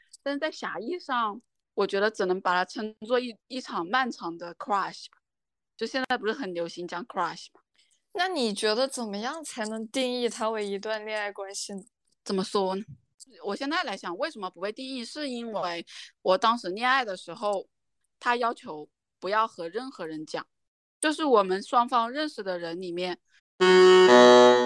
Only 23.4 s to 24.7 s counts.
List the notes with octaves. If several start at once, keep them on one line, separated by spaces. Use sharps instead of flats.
F#3
B2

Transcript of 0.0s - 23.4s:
但是在狭义上，我觉得只能把它称作一一场漫长的 crush。就现在不是很流行讲 crush 吗？那你觉得怎么样才能定义它为一段恋爱关系呢？怎么说呢？我现在来想，为什么不被定义？是因为我当时恋爱的时候，他要求不要和任何人讲，就是我们双方认识的人里面，